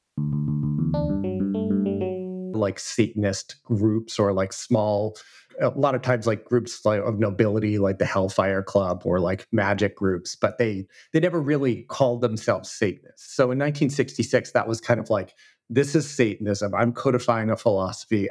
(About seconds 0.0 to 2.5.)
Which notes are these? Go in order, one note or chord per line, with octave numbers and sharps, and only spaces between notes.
D2
D2
D2
D2
E2
D4
G2
F#3
G2
A3
G2
G3
F#3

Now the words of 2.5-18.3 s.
like satanist groups or like small a lot of times like groups like of nobility like the hellfire club or like magic groups but they they never really called themselves satanists. So in 1966 that was kind of like this is satanism. I'm codifying a philosophy.